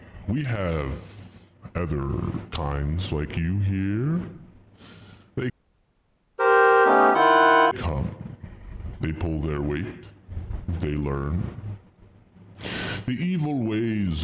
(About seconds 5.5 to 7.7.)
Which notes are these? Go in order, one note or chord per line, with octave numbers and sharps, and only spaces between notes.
G4 A#4 C5
A3 B3 C#4 D#4 G4
D#3 E4 F4 F#5 F#6 G6